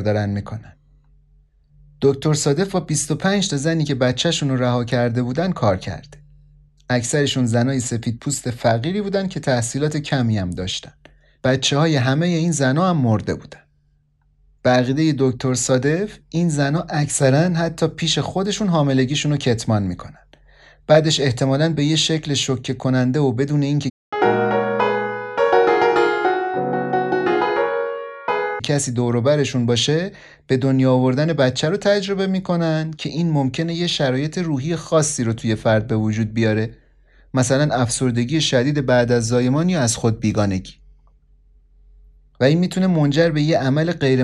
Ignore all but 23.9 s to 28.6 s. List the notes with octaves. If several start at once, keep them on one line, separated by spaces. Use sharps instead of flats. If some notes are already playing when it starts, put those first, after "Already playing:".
G#4
A#2 G#3 D#4 F#4 A#4
A#4 C#5
G#4 B4
A#4 C#5
F#4 A#4
F4 G#4
F#4 A#4
F4 G#4
F#4
C#3 F#3 B3
F#4
F#4
F#4
F4 G#4
G#4 B4
A#4 C#5
G#4 B4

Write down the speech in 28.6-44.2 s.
کسی دوروبرشون باشه به دنیا آوردن بچه رو تجربه می‌کنن که این ممکنه یه شرایط روحی خاصی رو توی فرد به وجود بیاره. مثلا افسردگی شدید بعد از زایمان یا از خود بیگانگی. و این می‌تونه منجر به یه عمل غیر